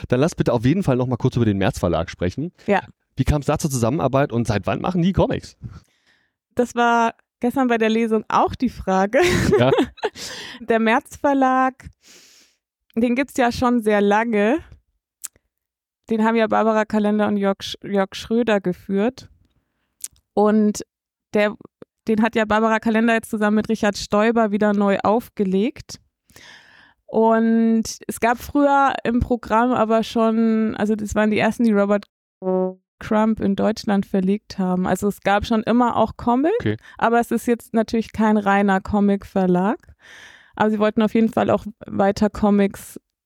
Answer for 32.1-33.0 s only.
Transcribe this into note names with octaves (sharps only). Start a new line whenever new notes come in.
F#3